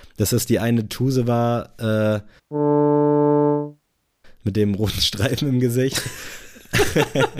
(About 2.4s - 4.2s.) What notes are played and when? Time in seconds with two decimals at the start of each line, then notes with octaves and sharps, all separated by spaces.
2.53 D3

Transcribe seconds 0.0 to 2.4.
dass es die eine Tuse war äh,